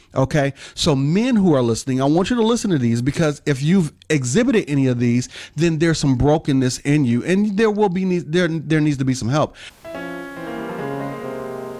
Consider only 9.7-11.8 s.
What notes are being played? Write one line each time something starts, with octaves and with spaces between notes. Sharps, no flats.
E4
F3 C#4
E3 C4
A#3
G3
F3
C#3 G#3
C4
G#3
A#3
C3 C4